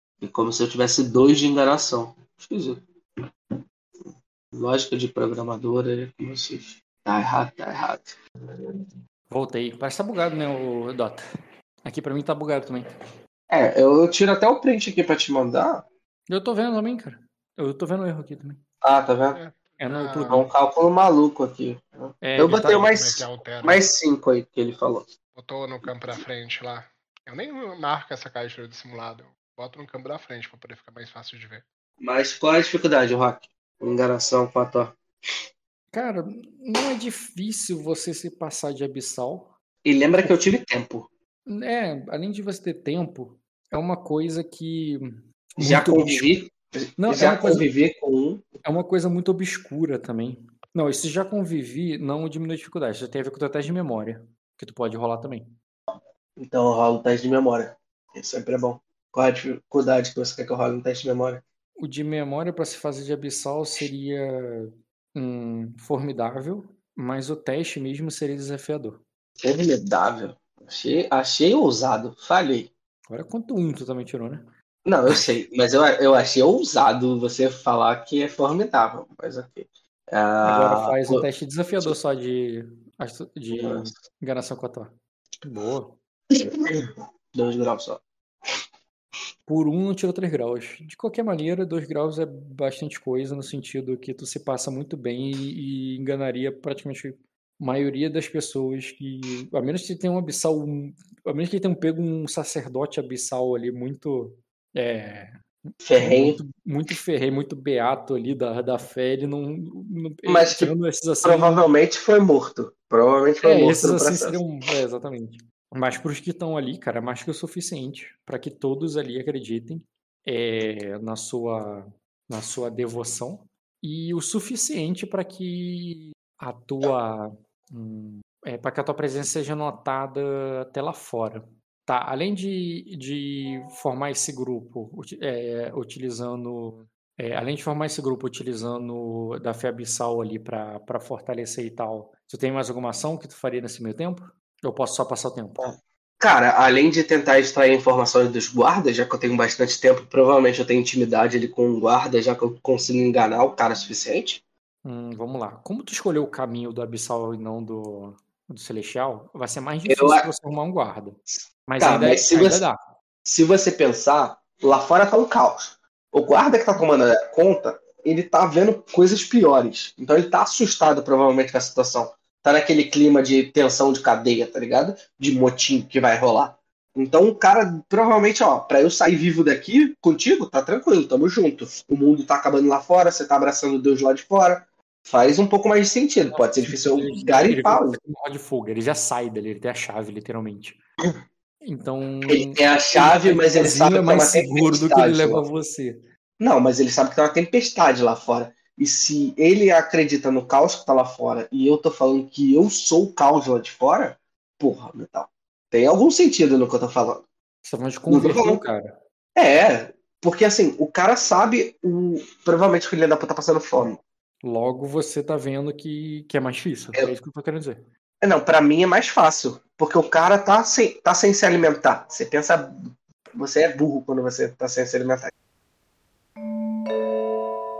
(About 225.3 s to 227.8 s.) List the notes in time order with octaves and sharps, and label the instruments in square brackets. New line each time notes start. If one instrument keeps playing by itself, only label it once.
[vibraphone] A3 D5
[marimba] A4 C#5 [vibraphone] E5 F5 B5